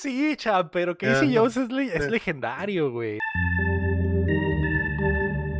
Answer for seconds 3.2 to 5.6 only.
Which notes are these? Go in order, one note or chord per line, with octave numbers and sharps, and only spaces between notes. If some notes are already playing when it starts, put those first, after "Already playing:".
Already playing: A5
F2
G3
F2
G3
D#3 A#5
D2
A5
D2
G3 A5
A5
D2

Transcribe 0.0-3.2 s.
sí, cham, pero Casey ah, Jones es, es legendario, güey,